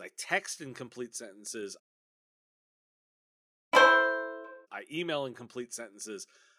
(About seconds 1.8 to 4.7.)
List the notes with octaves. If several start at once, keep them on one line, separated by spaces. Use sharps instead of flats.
E4 A4 C5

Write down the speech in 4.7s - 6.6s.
I email in complete sentences.